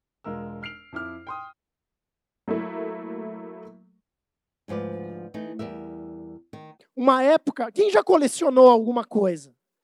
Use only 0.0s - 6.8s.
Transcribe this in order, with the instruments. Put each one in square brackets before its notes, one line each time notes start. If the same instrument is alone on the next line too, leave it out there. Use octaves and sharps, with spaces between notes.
[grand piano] E1 G#3 F4 A#4 E6
F6 C7 D7 F7
F2 E4 D6 F6
G5 C6 D#6
[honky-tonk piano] F#3 A3 A#3 E4
[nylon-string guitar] D2 G#2 F3 B4 D5
E3 A3 D#4
E2 G3 A#4 E5
D#3